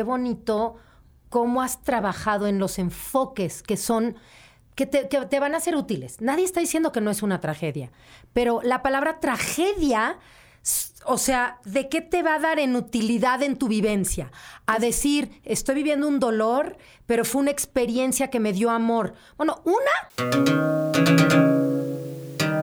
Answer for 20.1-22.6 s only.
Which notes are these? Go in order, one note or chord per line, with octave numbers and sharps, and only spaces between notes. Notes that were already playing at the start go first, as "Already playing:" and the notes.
B2
C#3
D#3
C#3 E3
C#3 E3
D#3 G3
C#3 E3
D#3 G3